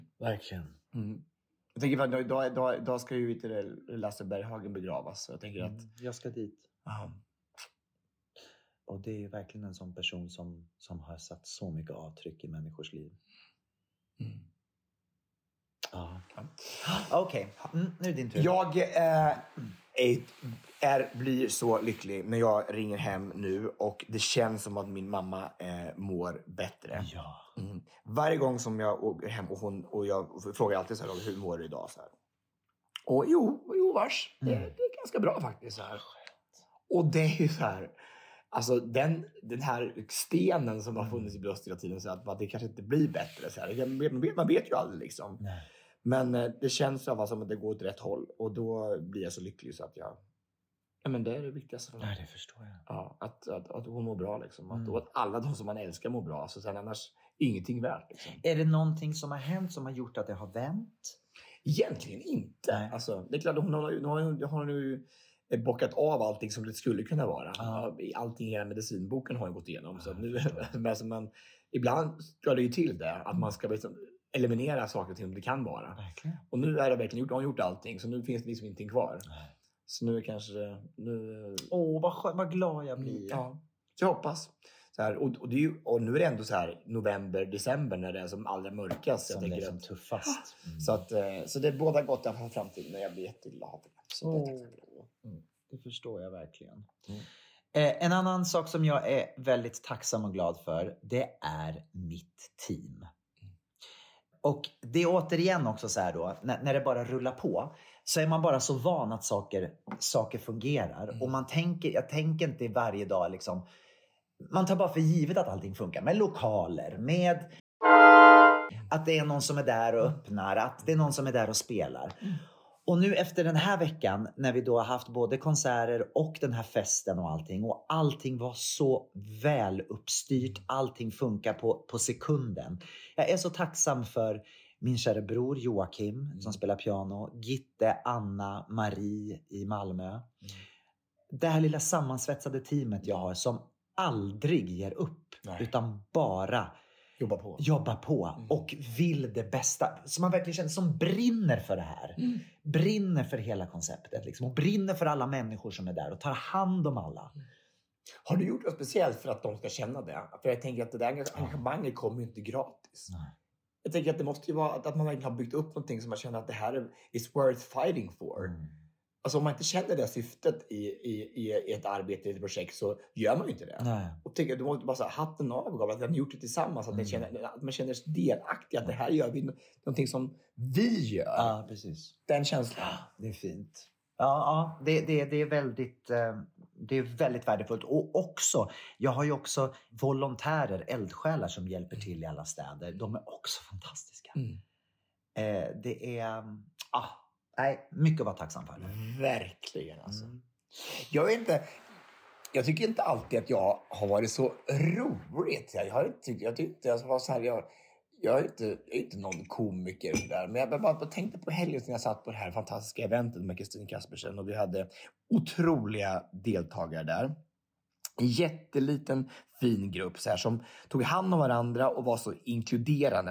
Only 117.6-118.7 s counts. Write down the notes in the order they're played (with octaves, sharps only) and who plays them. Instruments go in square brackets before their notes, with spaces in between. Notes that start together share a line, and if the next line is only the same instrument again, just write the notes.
[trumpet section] D#4 G#4 A4 B4 F5 C6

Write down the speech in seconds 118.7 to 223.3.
att det är någon som är där och öppnar, att det är någon som är där och spelar. Och nu efter den här veckan när vi då har haft både konserter och den här festen och allting och allting var så väl uppstyrt, allting funkar på, på sekunden. Jag är så tacksam för min kära bror Joakim som spelar piano, Gitte, Anna, Marie i Malmö. Det här lilla sammansvetsade teamet jag har som aldrig ger upp Nej. utan bara Jobba på. jobbar på och vill det bästa. Som man verkligen känner som brinner för det här. Brinner för hela konceptet liksom, och brinner för alla människor som är där och tar hand om alla. Har du gjort något speciellt för att de ska känna det? För jag tänker att det där engagemanget kommer ju inte gratis. Nej. Jag tänker att det måste ju vara att, att man verkligen har byggt upp någonting som man känner att det här är is worth fighting for. Mm. Alltså om man inte känner det syftet i, i, i ett arbete, i ett projekt, så gör man ju inte det. Nej. Och tänker, du måste bara säga hatten av att ni har gjort det tillsammans. Att, Mm. känner, att man känner sig delaktig. Att det här gör vi någonting som vi gör. Ja, precis. Den känslan. Det är fint. Ja, ja det, det, det, är väldigt, eh, det är väldigt värdefullt. Och också, jag har ju också volontärer, eldsjälar som hjälper till i alla städer. De är också fantastiska. Mm. Eh, det är, ah, nej, mycket att vara tacksam för. Verkligen alltså. Mm. Jag vet inte. Jag tycker inte alltid att jag har varit så roligt. Jag har inte, jag tyckte jag var så här. Jag, jag är inte, jag är inte någon komiker där. Men jag bara, bara tänkte på helgen när jag satt på det här fantastiska eventet med Kristin Kaspersen och vi hade otroliga deltagare där. En jätteliten fin grupp så här, som tog hand om varandra och var så inkluderande